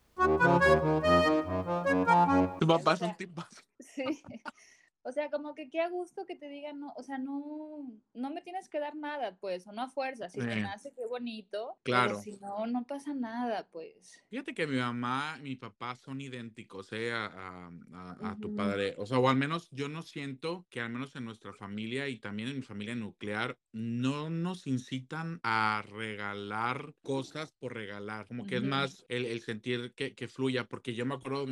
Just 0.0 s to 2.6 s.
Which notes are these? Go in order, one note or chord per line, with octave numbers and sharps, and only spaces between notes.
D#2 F#4
C#3 F3 B4
D#2 C#5
D#3
F2 D#5
D#3
F#2
F3
F#2 C#5
F3 A#4
F#2 C#4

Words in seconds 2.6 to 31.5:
Tu papá es un tipazo. Sí. O sea, como que qué a gusto que te digan, no, o sea, no, no me tienes que dar nada, pues, o no a fuerza. Si te nace, qué bonito. Claro. Pero si no, no pasa nada, pues. Fíjate que mi mamá y mi papá son idénticos, ¿eh? A, a, a, tu padre. O sea, o al menos yo no siento que al menos en nuestra familia y también en mi familia nuclear no nos incitan a regalar cosas por regalar. Como que es más el, el sentir que, que, fluya, porque yo me acuerdo de